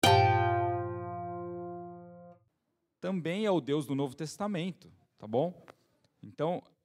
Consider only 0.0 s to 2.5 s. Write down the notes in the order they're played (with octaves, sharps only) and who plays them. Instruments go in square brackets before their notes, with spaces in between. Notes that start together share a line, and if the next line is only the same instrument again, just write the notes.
[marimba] G2 A#2 G4 [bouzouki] F3 A5 [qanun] G5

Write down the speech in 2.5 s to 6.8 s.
também é o Deus do Novo Testamento, tá bom? Então,